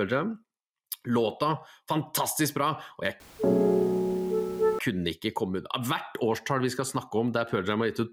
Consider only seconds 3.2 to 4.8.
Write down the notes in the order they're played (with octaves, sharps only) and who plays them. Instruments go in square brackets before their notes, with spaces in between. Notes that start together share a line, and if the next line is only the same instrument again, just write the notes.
[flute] A4
[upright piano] B2 F#3 A3 C#4 [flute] G#4
[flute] A4
A4